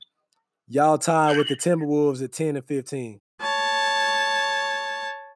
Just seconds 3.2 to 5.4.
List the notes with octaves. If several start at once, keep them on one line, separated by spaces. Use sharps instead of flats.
C#5 A5